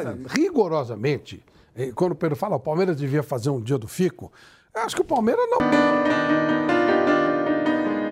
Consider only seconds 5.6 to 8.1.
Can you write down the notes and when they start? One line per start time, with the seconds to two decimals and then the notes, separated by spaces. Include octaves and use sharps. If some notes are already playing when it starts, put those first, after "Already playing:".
Already playing: D#3 B3 D4
5.72 B3 D4
5.90 D4
6.05 D#4
6.10 D#3 D4
6.29 D#3 D#4
6.49 B3 D#4
6.69 D4 F4
6.88 B3 D#4 G4
7.07 D#3 D4 F4
7.27 D4
7.46 D4 D#4
7.65 B3 D#4
7.86 G#3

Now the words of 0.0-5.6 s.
Mas, mas rigorosamente, eh, quando o Pedro fala, o Palmeiras devia fazer um dia do Fico, Acho que o Palmeiras não.